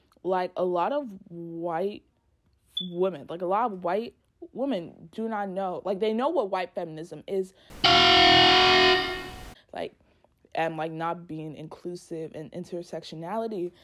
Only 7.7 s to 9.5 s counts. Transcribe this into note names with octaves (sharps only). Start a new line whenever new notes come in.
F#4 F5